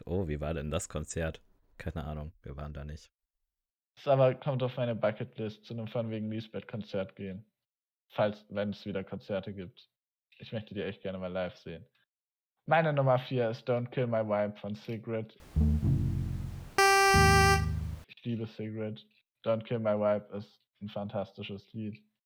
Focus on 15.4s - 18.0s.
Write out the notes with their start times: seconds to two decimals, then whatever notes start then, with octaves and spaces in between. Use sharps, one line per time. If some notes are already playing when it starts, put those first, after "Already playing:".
15.56 D#2 A3
15.82 F1 A2 C#3
16.78 G4
17.14 A#1 D#2 G#2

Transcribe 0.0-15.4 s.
oh, wie war denn das Konzert? Keine Ahnung, wir waren da nicht. Es aber kommt auf meine Bucketlist zu einem Von wegen Lisbeth-Konzert gehen. Falls, wenn es wieder Konzerte gibt. Ich möchte die echt gerne mal live sehen. Meine Nummer 4 ist Don't Kill My Vibe von Sigrid.